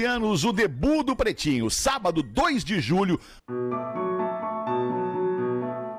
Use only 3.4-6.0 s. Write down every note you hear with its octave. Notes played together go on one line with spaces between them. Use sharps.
B2
A3 D6
F#3 C#6
A3 A5
A3 C#6
B2 A5
F#3
F#3
B2
A3